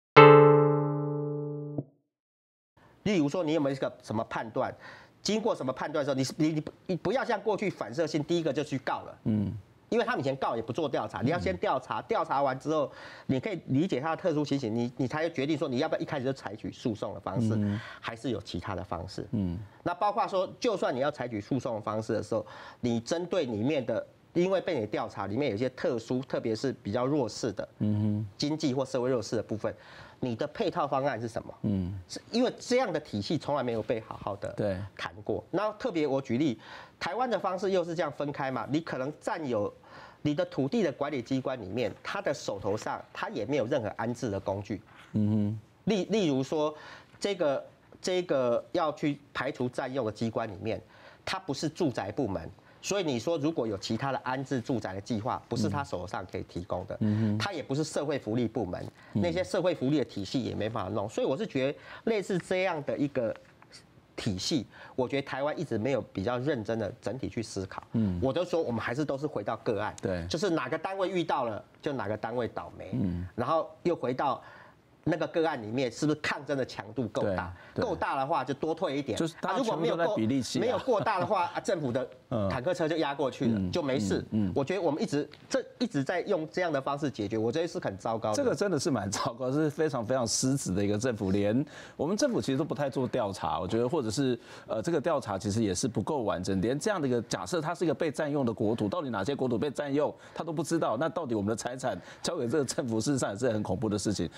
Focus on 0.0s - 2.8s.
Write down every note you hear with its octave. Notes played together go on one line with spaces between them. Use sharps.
D3 G#4 A4 C5